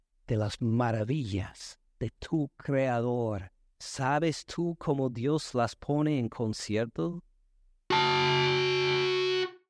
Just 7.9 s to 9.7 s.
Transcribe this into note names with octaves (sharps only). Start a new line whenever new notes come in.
F#4 A5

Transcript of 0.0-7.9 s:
de las maravillas de tu Creador. ¿Sabes tú cómo Dios las pone en concierto?